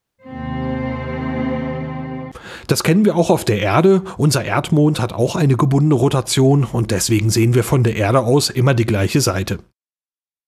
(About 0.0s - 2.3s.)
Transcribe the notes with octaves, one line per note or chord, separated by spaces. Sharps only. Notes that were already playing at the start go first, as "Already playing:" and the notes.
D#2 C3 C4 C5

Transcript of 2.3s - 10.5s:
Das kennen wir auch auf der Erde. Unser Erdmond hat auch eine gebundene Rotation und deswegen sehen wir von der Erde aus immer die gleiche Seite.